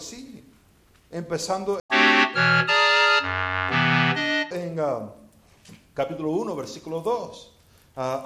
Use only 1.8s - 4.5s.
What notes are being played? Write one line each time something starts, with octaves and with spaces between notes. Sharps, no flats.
A3 C4 D4 F#4 G4 C#5
B2 E3 C#5 F6
G#4 D5 A5 A#5 D#6 F6
F#2
C3 E3 B3
D4 D#5